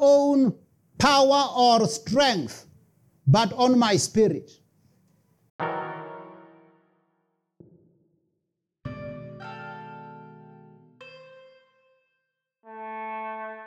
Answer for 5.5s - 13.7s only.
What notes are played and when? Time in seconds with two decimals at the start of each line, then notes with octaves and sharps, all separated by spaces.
5.60 D#3 E3 F#3 A4 A#4
8.85 B2 D#3 G#3 D5
9.40 A4 F5 G5
11.01 C5
12.66 A3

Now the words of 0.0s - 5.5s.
own power or strength, but on my spirit.